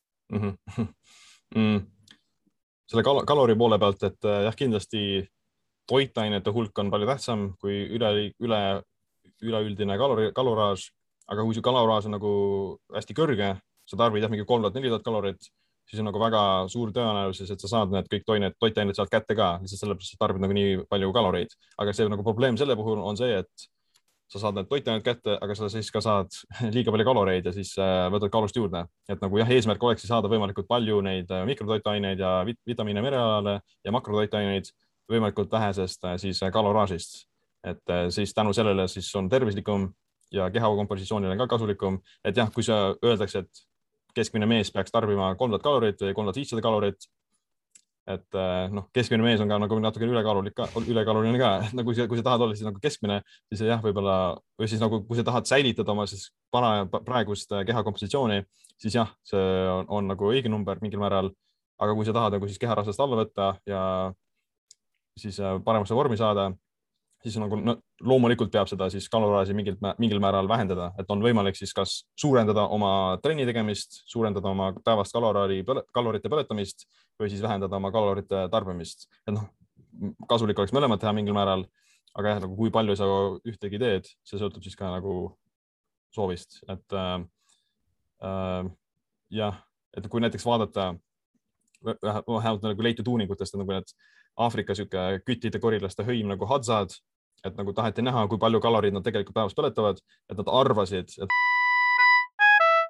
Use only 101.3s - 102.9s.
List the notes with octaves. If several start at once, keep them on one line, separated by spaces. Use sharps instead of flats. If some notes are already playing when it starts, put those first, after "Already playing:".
Already playing: B5
B5
G#5
E5